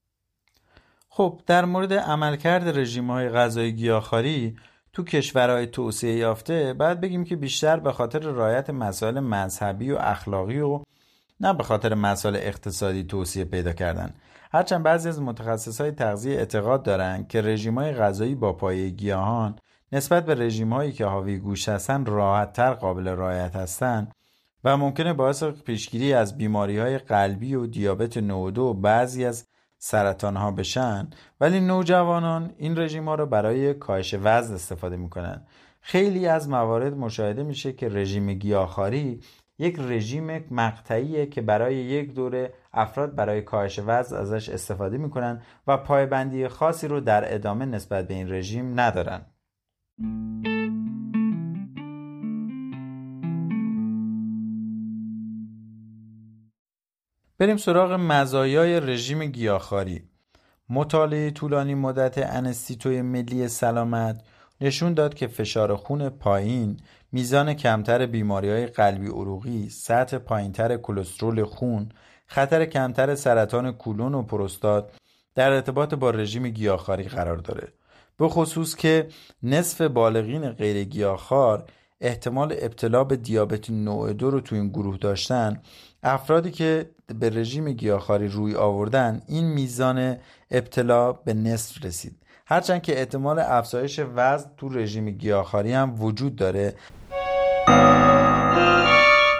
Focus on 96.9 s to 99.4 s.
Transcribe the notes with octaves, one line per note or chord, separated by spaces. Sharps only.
C#5 F#5
G#1 B3 C#5 F5 D#6
F4 C5 F6
D5 C#6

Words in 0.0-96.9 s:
خب در مورد عملکرد رژیم های غذایی گیاهخواری تو کشورهای توسعه یافته بعد بگیم که بیشتر به خاطر رعایت مسائل مذهبی و اخلاقی و نه به خاطر مسائل اقتصادی توصیه پیدا کردن. هرچند بعضی از متخصص های تغذیه اعتقاد دارند که رژیم های غذایی با پایه گیاهان نسبت به رژیم هایی که حاوی گوشت هستند راحتتر قابل رعایت هستند و ممکنه باعث پیشگیری از بیماری های قلبی و دیابت نوع و بعضی از سرطان ها بشن ولی نوجوانان این رژیم ها رو برای کاهش وزن استفاده می‌کنن. خیلی از موارد مشاهده میشه که رژیم گیاهخواری یک رژیم مقطعیه که برای یک دوره افراد برای کاهش وزن ازش استفاده می‌کنن و پایبندی خاصی رو در ادامه نسبت به این رژیم ندارن. بریم سراغ مزایای رژیم گیاهخواری. مطالعه طولانی مدت انستیتوی ملی سلامت نشون داد که فشار خون پایین، میزان کمتر بیماری های قلبی عروقی، سطح پایینتر کلسترول خون، خطر کمتر سرطان کولون و پروستات در ارتباط با رژیم گیاهخواری قرار داره. به خصوص که نصف بالغین غیر گیاهخوار احتمال ابتلا به دیابت نوع دو رو تو این گروه داشتن افرادی که به رژیم گیاهخواری روی آوردن این میزان ابتلا به نصف رسید. هرچند که احتمال افزایش وزن تو رژیم گیاهخواری هم وجود داره